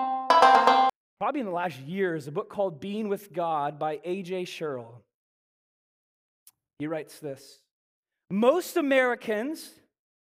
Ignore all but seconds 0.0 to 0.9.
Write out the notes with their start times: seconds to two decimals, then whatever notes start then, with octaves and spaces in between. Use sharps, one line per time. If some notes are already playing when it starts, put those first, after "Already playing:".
Already playing: C4
0.30 E4
0.42 C4
0.55 A#3
0.67 C4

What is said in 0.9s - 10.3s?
probably in the last year, is a book called Being with God by A.J. Sherrill. He writes this Most Americans